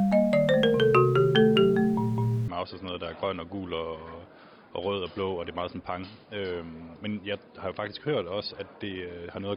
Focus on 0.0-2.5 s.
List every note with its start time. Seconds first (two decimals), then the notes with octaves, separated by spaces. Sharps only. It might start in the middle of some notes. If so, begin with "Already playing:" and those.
Already playing: G3
0.12 A#3 D#5
0.33 D#3 D5
0.49 A3 C5
0.63 A#4
0.74 C3
0.80 A4
0.94 C3 F#4
1.15 D#3 G4
1.35 A3 A4
1.56 F#3 G4
1.77 A3
1.97 A#2
2.18 A#2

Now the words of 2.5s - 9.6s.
Mouse og sådan noget, der er grøn og gul og, og rød og blå, og det er meget sådan pang. Øhm, men jeg har jo faktisk hørt også, at det øh, har noget